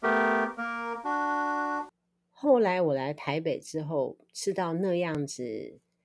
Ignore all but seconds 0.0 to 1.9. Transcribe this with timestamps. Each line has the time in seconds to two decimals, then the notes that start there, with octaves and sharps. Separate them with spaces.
0.03 A3 B3 G4 A#4
0.58 A#3 A#4
1.05 D4 F#4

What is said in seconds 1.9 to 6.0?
后来我来台北之后，吃到那样子